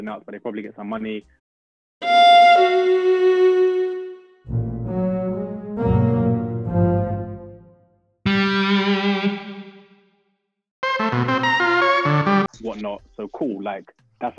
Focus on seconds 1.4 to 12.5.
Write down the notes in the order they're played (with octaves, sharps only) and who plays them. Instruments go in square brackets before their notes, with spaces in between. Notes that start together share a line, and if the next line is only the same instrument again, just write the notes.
[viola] F5
F#4
[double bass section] A1 A#2
F#3
G#3
D2 G2 B2 F#3 A#3
A#2
G#1 G2 F3
[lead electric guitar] G3
[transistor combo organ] C5
A3
B2
C4
A#5
F4
C#5
D3
G3